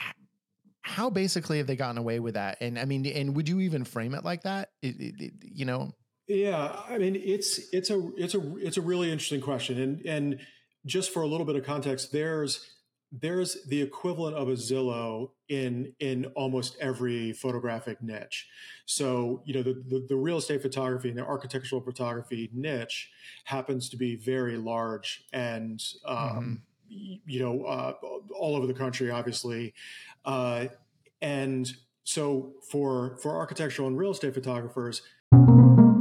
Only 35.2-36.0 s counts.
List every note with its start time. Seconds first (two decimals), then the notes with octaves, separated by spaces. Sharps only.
35.32 B2 B3 C#4
35.48 A#3 C4
35.58 B3
35.63 A#3 C4
35.78 G#3 A#3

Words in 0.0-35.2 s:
how basically have they gotten away with that? And I mean, and would you even frame it like that? It, it, it, you know? Yeah, I mean, it's it's a it's a it's a really interesting question, and and just for a little bit of context, there's there's the equivalent of a Zillow in in almost every photographic niche. So you know the, the, the real estate photography and the architectural photography niche happens to be very large and um, mm-hmm you know, uh, all over the country, obviously. Uh, and so for for architectural and real estate photographers,